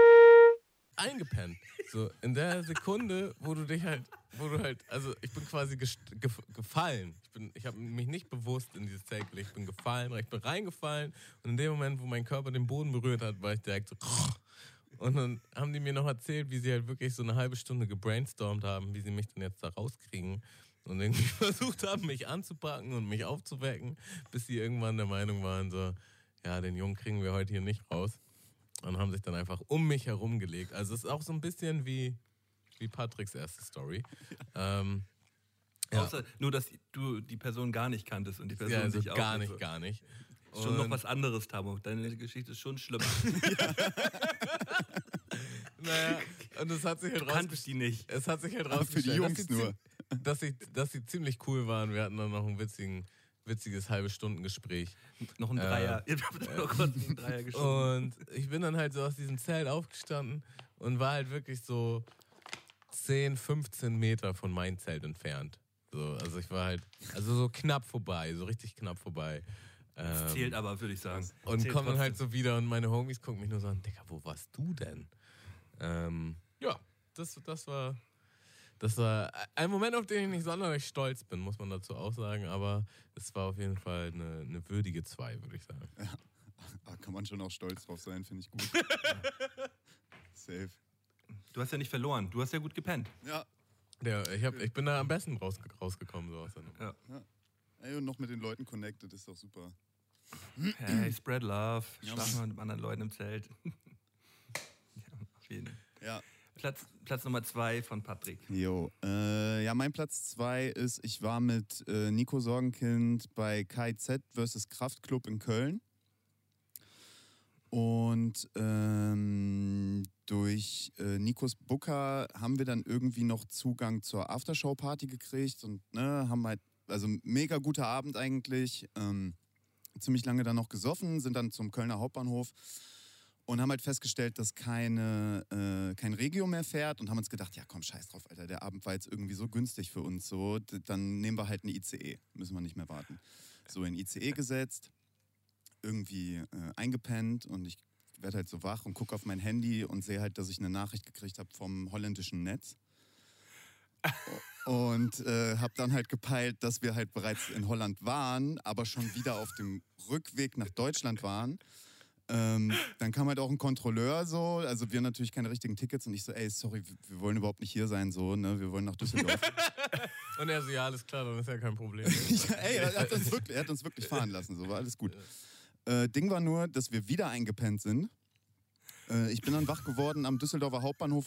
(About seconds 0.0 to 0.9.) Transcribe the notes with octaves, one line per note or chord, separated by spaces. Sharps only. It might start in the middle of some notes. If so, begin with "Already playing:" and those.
Already playing: A#4